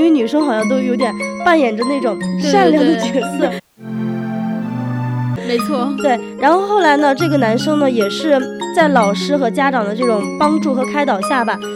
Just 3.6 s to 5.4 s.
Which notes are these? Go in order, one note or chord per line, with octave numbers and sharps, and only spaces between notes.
C3 F3 A3 G5
B2 B3 D4 A5